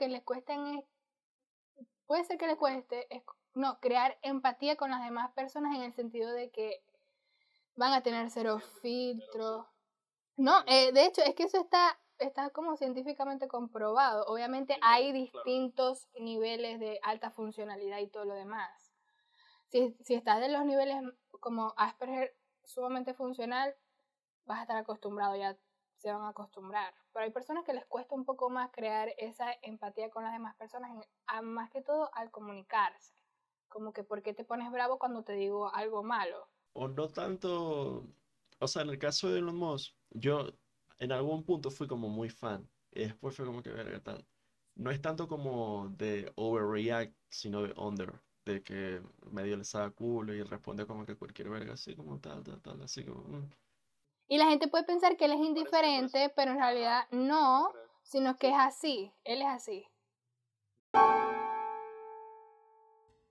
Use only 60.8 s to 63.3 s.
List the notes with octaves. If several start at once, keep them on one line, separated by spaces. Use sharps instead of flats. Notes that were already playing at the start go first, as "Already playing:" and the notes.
A4 G5 G#5 C#6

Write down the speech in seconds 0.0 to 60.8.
que les cuesta es, puede ser que les cueste, es no, crear empatía con las demás personas en el sentido de que van a tener cero filtro. No, eh, de hecho, es que eso está, está como científicamente comprobado. Obviamente hay distintos niveles de alta funcionalidad y todo lo demás. Si, si estás de los niveles como Asperger sumamente funcional, vas a estar acostumbrado, ya se van a acostumbrar. Pero hay personas que les cuesta un poco más crear esa empatía con las demás personas, en- a- más que todo al comunicarse. Como que, ¿por qué te pones bravo cuando te digo algo malo? o no tanto, o sea, en el caso de Elon Musk, yo en algún punto fui como muy fan, y después fue como que verga tal. No es tanto como de overreact, sino de under, de que medio le saca culo y responde como que cualquier verga, así como tal, tal, tal, así como... mm. Y la gente puede pensar que él es indiferente, pero en realidad no, sino que es así. Él es así.